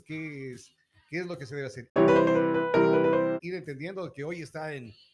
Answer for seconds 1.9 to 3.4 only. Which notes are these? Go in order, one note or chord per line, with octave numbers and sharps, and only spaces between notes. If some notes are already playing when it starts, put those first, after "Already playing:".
C3 E3 G3 C#5
B4
C5
C5
B4
B4
C3 E3 G3 A#4
B4
B4
C5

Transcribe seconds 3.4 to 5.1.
Ir entendiendo que hoy está en,